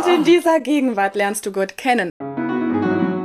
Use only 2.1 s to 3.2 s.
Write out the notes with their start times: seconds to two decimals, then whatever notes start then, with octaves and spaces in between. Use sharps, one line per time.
2.20 C#3
2.37 B3 E4
2.49 F#4
2.53 B3
2.61 E4
2.70 G#2 G#4
2.82 F#3 F#4
2.91 E4
2.99 F#3 F#4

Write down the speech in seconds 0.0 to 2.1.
Und in oh. dieser Gegenwart lernst du Gott kennen.